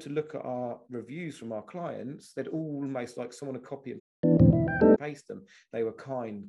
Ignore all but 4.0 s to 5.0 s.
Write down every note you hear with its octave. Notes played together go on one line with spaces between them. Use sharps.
E3 B3 D4
E2 G#2 B2 D3 E3 C4
E4
G5
G3 A3 B3 D4 D#4 A4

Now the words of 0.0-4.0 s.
to look at our reviews from our clients they'd all almost like someone to copy and